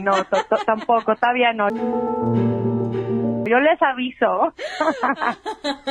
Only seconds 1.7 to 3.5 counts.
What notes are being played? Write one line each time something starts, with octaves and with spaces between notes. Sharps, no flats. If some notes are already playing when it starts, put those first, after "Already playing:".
Already playing: A#3 A4
B3
A4
A4
A#2
G3
A#2
G3
G4
G4
A#3
D4